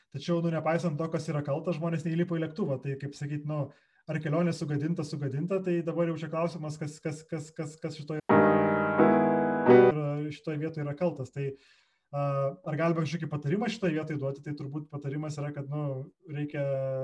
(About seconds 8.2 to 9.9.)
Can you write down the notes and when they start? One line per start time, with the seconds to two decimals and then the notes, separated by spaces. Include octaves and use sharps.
8.29 G2 D#3 G#3 D#4
8.98 D#3 G#3 B3 E4
9.66 B2 G3 B3